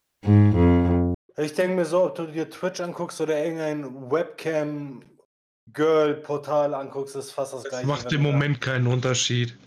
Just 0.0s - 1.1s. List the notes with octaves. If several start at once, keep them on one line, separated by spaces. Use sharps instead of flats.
G#2
F2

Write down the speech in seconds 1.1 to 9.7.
Ich denke mir so, ob du dir Twitch anguckst oder irgendein Webcam-Girl-Portal anguckst, ist fast das Das gleiche. macht im Moment keinen Unterschied.